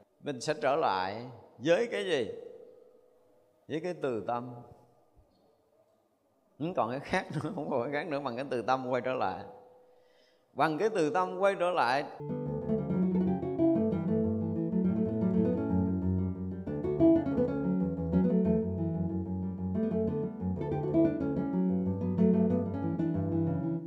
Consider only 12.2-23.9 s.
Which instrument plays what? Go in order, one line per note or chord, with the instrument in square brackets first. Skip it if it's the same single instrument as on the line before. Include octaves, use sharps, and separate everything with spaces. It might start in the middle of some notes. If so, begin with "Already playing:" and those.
Already playing: [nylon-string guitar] D3
G3 B3
D2
D2
A3
C#3 G3
F#3 G3
F#4
F#3 A4
F#4
C#3 G4
C#3 F#4
C#3 E4
G2 A3
E3 G3
G2 A3
G2
E3
E3
F#3 A3
A2 G3
A3
A2 B3
F#3 G3
A2 A3
B3
A2 C#4
F#2
F#2
F#2
G3
F#2
G3
D2 D4
D2 F#4
C#3 E4
C#3 D4
C#4
D2
B3
D2 C#4
F#3
E2
E2
F#3 C#4
B3
F#3 A3
E2 A3
F#2
E3
F#2
F#2
F#2
G3
F#2
G3 A3
B3
F#2 A3
D3 B3
G3
F#2
D2 A4
D3 G4
D2 F#4
E4
G3 D4
D2 C#4
G3 C#4
F#3
G2
G2
F#3 B3
F#3 A3
G2 A3
G2 B3
G3
C#4
E3
E3 D4
G2
E3
C#3
E3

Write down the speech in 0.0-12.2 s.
Mình sẽ trở lại với cái gì? Với cái từ tâm. Không còn cái khác nữa, không còn cái khác nữa bằng cái từ tâm quay trở lại. Bằng cái từ tâm quay trở lại